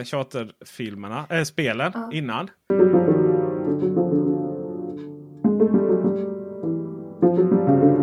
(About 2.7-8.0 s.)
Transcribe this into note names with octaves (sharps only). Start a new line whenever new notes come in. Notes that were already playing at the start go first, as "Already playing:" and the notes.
Already playing: G3
F#3
F3
D#3
D3
F#3
F3
D3
D3
G#3
A3
G3
F#3
G3
E3
F3
F#3
G3
C#3
D3